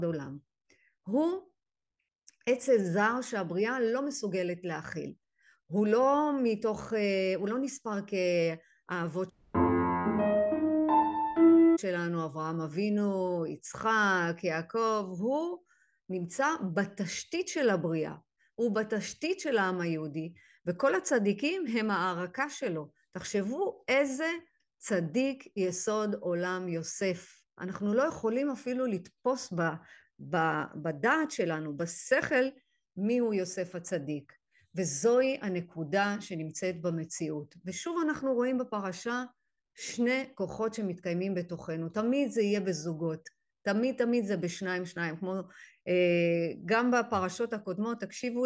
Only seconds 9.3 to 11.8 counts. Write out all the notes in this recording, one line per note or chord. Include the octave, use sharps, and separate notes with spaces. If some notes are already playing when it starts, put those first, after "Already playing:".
F2
G#3
D#5
D#4
A5
E4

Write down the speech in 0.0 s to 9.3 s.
עולם. הוא עץ זר שהבריאה לא מסוגלת להכיל. הוא לא מתוך, אה, הוא לא נספר כאבות